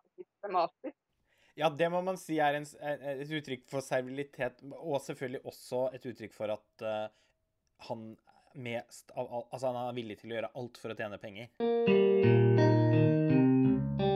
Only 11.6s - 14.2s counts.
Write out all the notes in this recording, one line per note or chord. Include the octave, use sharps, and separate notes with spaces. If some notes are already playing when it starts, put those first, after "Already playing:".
Already playing: A#3
G3
A#2
D#4
D#3
C3
C#2
G3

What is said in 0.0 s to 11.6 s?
er systematisk. Ja, det må man si er en, et uttrykk for servilitet, og selvfølgelig også et uttrykk for at uh, han mest av alt Altså, han er villig til å gjøre alt for å tjene penger.